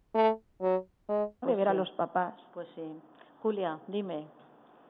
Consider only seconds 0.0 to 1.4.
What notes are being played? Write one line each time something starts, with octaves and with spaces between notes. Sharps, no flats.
A3
F#3
G#3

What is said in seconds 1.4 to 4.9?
Pues de ver a los papás. Pues sí. Julia, dime.